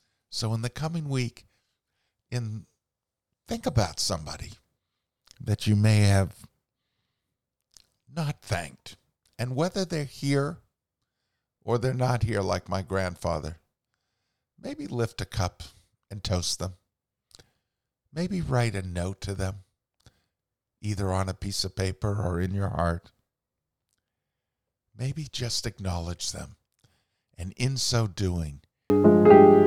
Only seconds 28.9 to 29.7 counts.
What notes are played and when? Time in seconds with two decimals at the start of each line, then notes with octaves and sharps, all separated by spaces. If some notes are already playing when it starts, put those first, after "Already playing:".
Already playing: G2 G#4
29.03 F3 G#3
29.25 G#4
29.29 G2 G4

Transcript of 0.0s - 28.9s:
so in the coming week, in think about somebody that you may have not thanked. And whether they're here or they're not here like my grandfather, maybe lift a cup and toast them. Maybe write a note to them, either on a piece of paper or in your heart. Maybe just acknowledge them. And in so doing,